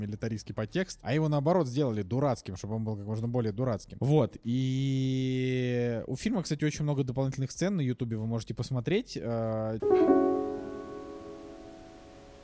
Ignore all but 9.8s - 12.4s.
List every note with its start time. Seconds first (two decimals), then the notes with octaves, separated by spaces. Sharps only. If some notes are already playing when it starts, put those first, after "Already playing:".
9.82 G#4
9.90 F#4
10.00 E4
10.07 C#4 F#4